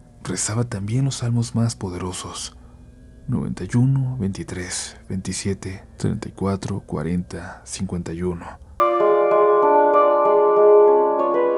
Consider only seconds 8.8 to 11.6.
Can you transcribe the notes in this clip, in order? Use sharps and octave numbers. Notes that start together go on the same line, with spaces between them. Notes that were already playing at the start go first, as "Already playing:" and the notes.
Already playing: F4 D5
G#3
G#3
D4
F4 D5
G#3
G#3
C#4
F4 C#5
B4